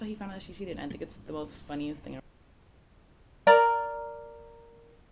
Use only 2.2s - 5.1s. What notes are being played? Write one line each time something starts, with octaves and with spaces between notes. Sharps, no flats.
A#4 D5 A#5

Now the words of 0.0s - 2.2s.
how he found out she cheated. And I think it's the most funniest thing in